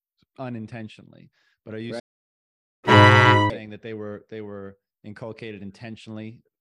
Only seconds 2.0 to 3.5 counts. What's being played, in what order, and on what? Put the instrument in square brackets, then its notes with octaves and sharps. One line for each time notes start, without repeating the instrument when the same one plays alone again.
[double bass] G#2 [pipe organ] B2 [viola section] D#4 B5